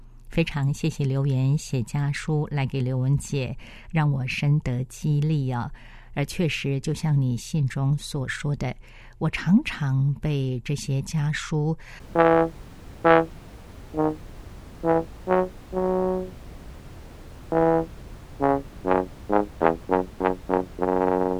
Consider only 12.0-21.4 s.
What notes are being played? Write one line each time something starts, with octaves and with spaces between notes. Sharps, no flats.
E3
E3
D#3
E3
F#3
F#3
E3
C#3
F#2
G#2
E2
F#2
F#2
F#2
F#2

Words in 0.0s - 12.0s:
非常谢谢留言写家书来给刘文姐，让我深得激励啊！而确实，就像你信中所说的，我常常被这些家书